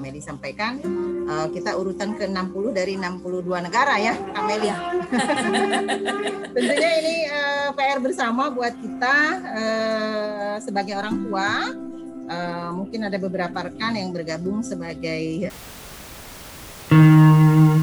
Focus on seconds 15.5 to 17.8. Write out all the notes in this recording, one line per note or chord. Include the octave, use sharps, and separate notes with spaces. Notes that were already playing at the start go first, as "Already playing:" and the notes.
D#3